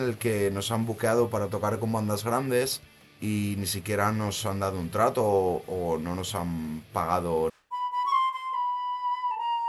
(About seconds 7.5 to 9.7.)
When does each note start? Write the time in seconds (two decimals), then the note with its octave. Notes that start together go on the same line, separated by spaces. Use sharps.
7.72 B5
7.92 B5
8.06 C#6
8.12 C6
8.33 C6
8.54 B5
9.31 A5
9.38 A#5